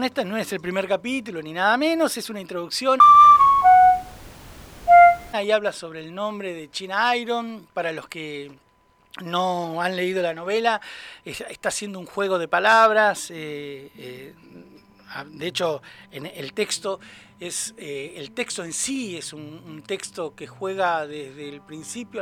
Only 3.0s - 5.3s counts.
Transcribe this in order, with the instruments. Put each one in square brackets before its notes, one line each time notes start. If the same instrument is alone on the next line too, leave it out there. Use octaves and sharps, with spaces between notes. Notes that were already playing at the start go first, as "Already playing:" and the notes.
Already playing: [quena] D6
C#6
F#5
F5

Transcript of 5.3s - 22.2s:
Ahí habla sobre el nombre de China Iron. Para los que no han leído la novela, está haciendo un juego de palabras. Eh, eh, de hecho, en el texto es eh, el texto en sí es un, un, texto que juega desde el principio